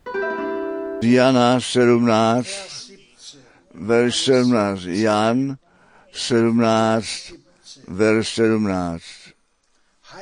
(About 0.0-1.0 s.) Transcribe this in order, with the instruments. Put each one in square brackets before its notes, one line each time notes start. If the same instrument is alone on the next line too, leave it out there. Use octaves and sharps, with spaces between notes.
[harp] B4
G4
E5
E4
D4